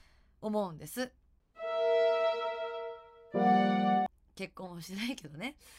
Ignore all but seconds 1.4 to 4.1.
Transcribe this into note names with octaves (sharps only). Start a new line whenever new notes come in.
A#4 E5
F3 G3 A#3 D5 F#5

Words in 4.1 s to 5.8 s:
結婚はしてないけどね。